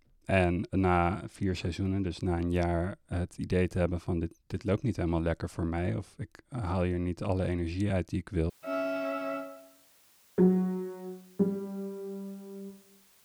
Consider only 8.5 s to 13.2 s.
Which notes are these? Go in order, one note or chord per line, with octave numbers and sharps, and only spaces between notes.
C#4 E5
F#3
G3